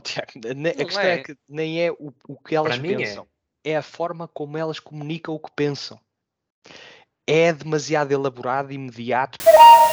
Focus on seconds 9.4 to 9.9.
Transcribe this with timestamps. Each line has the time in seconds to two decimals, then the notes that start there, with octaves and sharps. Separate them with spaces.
9.46 E5
9.52 D#5
9.58 A#5